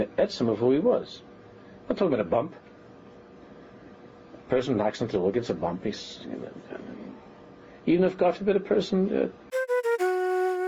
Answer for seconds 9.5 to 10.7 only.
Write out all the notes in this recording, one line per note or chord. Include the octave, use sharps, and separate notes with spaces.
C5
B4
A#4
F#4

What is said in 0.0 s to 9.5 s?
the etzim of who he was. I'm not talking about a bump. A person knocks into the wall, gets a bump. He's, you know, even if, God forbid, a person uh,